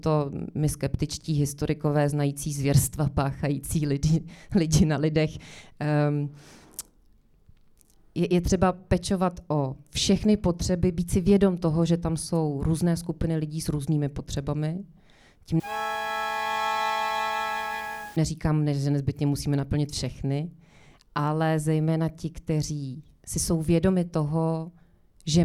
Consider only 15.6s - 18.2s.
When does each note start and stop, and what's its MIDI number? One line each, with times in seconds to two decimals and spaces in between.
15.64 18.09 57
15.64 18.09 76
15.64 18.09 80